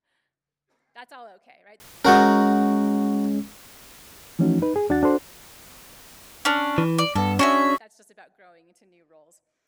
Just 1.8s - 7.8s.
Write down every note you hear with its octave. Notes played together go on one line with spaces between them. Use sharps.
G#3 C#4 D#4 F#4 A#4
E3 F3 A3 C#4 D#4 F#4
D#4 B4
G#4
D#2 D4 F#4 F#5 A6
D4 F#4 A4 C5 C6
C#4 D4
E3
D5
G2 B3 A4
C#4 D4 F#4 G#4 E5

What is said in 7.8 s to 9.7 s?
That's just about growing into new roles.